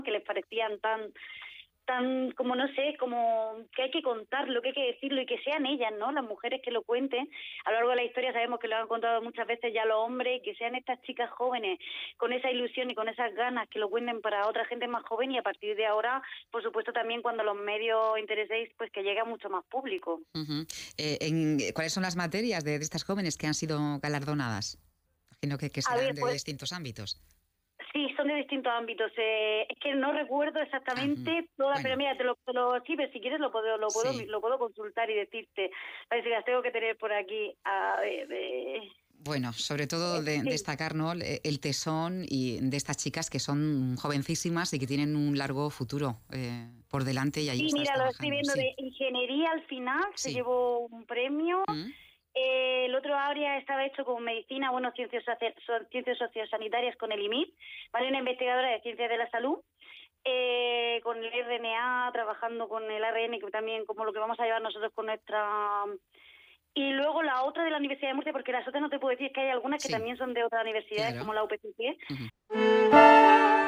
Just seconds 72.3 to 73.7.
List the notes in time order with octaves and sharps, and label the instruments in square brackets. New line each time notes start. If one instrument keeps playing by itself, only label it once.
[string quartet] A3 B3 A4
[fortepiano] D4 E5 [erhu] A4 [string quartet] F5 A5 A#5
[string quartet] G4 A5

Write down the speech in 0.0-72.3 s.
Que les parecían tan tan como no sé, como que hay que contarlo, que hay que decirlo y que sean ellas, ¿no? Las mujeres que lo cuenten. A lo largo de la historia sabemos que lo han contado muchas veces ya los hombres, que sean estas chicas jóvenes con esa ilusión y con esas ganas que lo cuenten para otra gente más joven y a partir de ahora, por supuesto también cuando los medios intereséis, pues que llegue a mucho más público. Eh, en, ¿Cuáles son las materias de, estas jóvenes que han sido galardonadas? Imagino que, que serán de pues distintos ámbitos. Distintos ámbitos. Eh, es que no recuerdo exactamente todas, pero mira, te lo, sí, pero si quieres lo puedo, lo puedo, lo puedo consultar y decirte. Parece que las tengo que tener por aquí. A ver, Bueno, sobre todo de, destacar ¿no? el tesón y de estas chicas que son jovencísimas y que tienen un largo futuro eh, por delante y ahí Sí, mira, lo estoy viendo de ingeniería al final, se llevó un premio. Mm. Eh, el otro área estaba hecho con medicina, bueno, ciencias, ciencias sociosanitarias con el IMIP, ¿vale? Una investigadora de ciencias de la salud. Eh, con el RNA, trabajando con el ARN, que también como lo que vamos a llevar nosotros con nuestra... Y luego la otra de la Universidad de Murcia, porque las otras no te puedo decir que hay algunas que también son de otras universidades, como la UPCC,